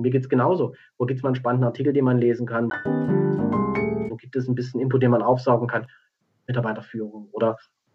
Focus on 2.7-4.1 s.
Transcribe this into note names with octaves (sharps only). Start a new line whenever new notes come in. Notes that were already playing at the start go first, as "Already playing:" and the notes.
F#6 A6
D#3 B3 C#4 G4
D3 F3 G3
G#1 A#3 D4
C2 G#3 C6
D#1 A3 G#4 C#7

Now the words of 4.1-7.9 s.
Wo gibt es ein bisschen Input, den man aufsaugen kann? Mitarbeiterführung oder